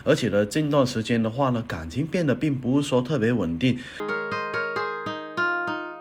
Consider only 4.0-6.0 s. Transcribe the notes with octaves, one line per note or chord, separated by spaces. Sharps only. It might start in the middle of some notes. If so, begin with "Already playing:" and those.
Already playing: D#3 G#3 D#4 G#4
A#4 C#5
C5 D#5
A#4 C#5
G#4 C5
D#4
F4
D#4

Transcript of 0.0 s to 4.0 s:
而且呢，近段时间的话呢，感情变得并不是说特别稳定，